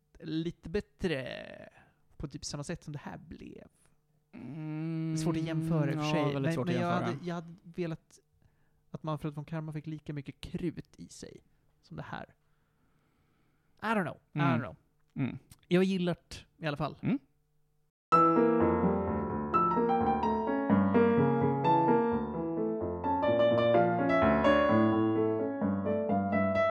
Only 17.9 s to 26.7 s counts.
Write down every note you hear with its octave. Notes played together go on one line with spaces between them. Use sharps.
E3 E6
A#3
F2
G3
D2
D2
F3 E6
A#5
A#3
G5
D2
G5
A3 A#5
C#4
G2
A#3
C#3
C#3
E3 A5
A#3
D2
E3
A3
F2
C#4 A5
A#2 D5
D5
A#2
D5
F3 F5
C#4
E5
D2
D4 C#5
A2
A2
A3
C#4
G2
A3 D5
G2 F5
G2 E5
E5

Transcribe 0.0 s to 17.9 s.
lite bättre på typ samma sätt som det här blev. Mm. Det är svårt att jämföra i och för sig. Ja, men men att jag, hade, jag hade velat att Manfred von Karma fick lika mycket krut i sig som det här. I don't know. I Mm. don't know. Mm. Jag gillar det i alla fall.